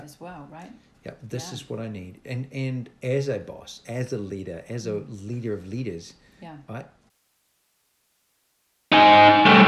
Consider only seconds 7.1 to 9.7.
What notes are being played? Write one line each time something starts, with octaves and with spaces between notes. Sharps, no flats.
D#4 G#5
G3 A3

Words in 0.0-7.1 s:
as well right Yeah, this Yeah. is what I need. And and as a boss, as a leader, as a leader of leaders, yeah I